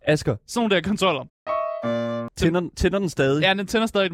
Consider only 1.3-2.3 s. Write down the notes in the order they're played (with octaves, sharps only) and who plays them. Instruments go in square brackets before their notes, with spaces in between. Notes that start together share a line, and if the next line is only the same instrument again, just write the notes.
[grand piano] D#5 E5 C#6
[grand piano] A#2 [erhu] D5